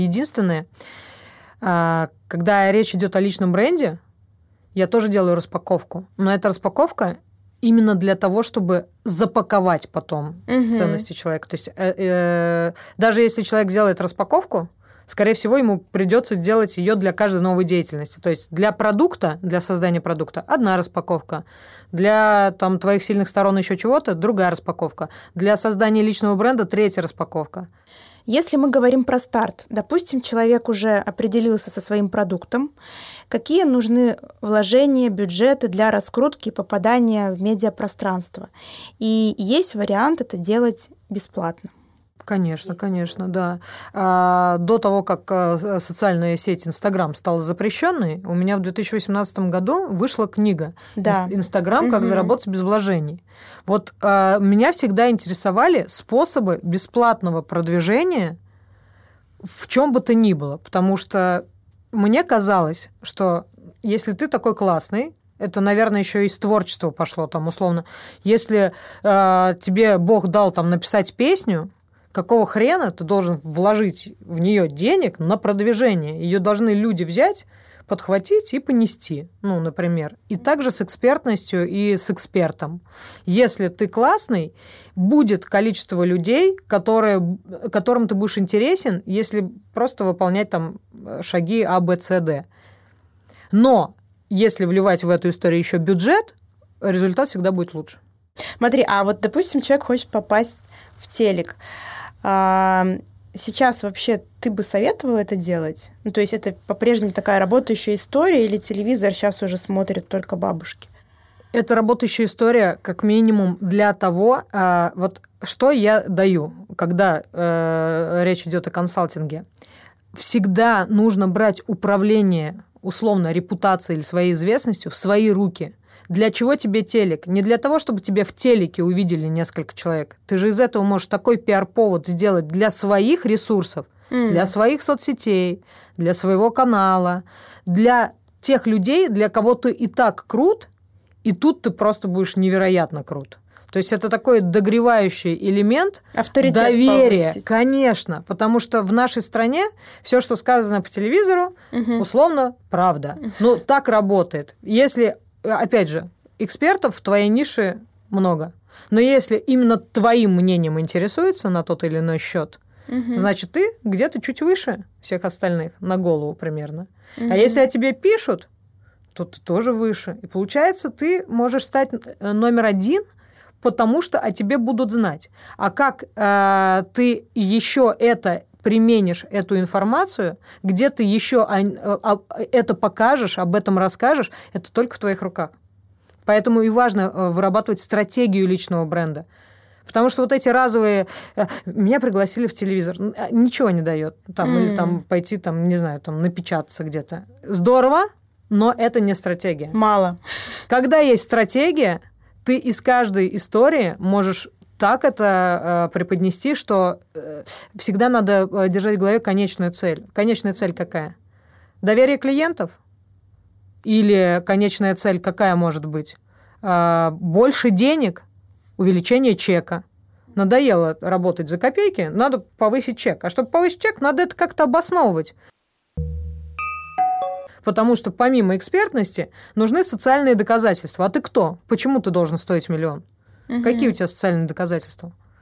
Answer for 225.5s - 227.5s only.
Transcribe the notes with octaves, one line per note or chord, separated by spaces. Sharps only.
D#2
D#6 D7 E7
F#5
C#5